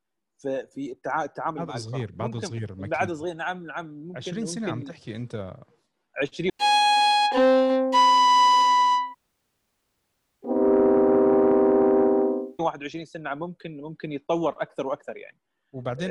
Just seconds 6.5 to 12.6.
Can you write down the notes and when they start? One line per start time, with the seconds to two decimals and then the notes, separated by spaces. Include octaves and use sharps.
6.61 G#5
7.34 C4
7.94 B5
10.45 B3 C4 D#4 G4